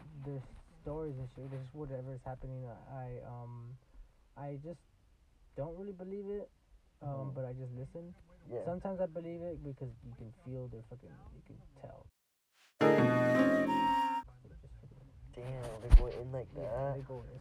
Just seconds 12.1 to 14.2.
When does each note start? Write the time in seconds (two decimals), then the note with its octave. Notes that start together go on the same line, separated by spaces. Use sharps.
12.81 A2 D3 G#4 A#4 D#5
12.98 F1 B2
13.35 C4 C#4
13.67 A#5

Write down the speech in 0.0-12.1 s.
their stories and shit, just whatever is happening, I um, I just don't really believe it. Um, Mhm. but I just listen. Yeah. Sometimes I believe it because you can feel their fucking, you can tell.